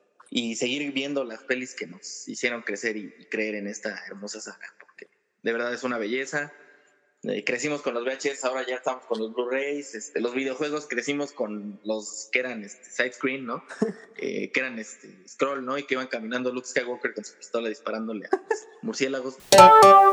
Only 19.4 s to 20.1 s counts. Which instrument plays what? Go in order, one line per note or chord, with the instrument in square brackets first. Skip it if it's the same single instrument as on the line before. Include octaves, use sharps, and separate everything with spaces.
[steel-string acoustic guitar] G3
[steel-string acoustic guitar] F#3 [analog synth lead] A4
[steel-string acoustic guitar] G3 [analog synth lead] G4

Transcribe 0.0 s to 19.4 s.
y seguir viendo las pelis que nos hicieron crecer y, y creer en esta hermosa saga, de verdad es una belleza. Eh, crecimos con los VHS, ahora ya estamos con los Blu-rays. Este, los videojuegos crecimos con los que eran este, side screen, ¿no? Eh, que eran este, scroll, ¿no? Y que iban caminando Luke Skywalker con su pistola disparándole a los murciélagos.